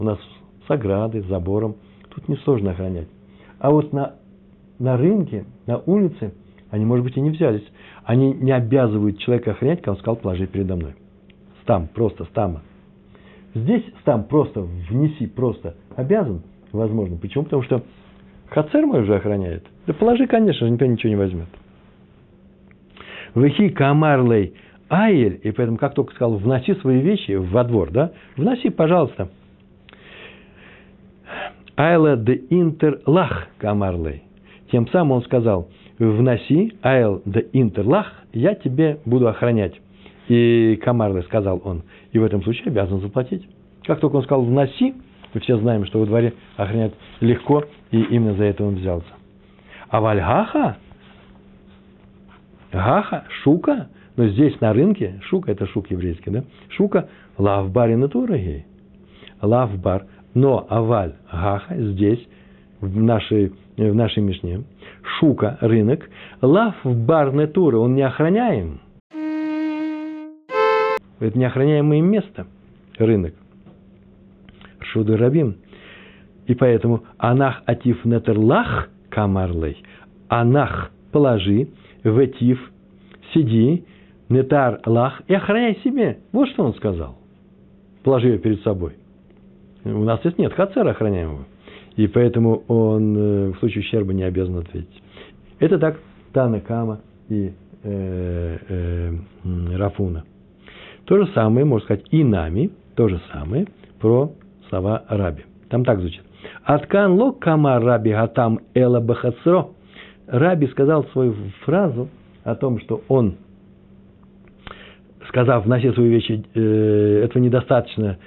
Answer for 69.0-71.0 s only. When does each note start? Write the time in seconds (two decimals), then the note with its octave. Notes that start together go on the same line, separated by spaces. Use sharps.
69.14 D#4
70.51 A4 C5